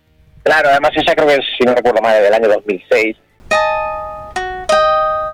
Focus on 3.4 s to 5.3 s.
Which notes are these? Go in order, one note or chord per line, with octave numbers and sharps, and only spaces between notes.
D#5 G#5 A5
F#4
D#5 G5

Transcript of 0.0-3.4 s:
Claro, además esa creo que es, si no recuerdo mal, del año 2006,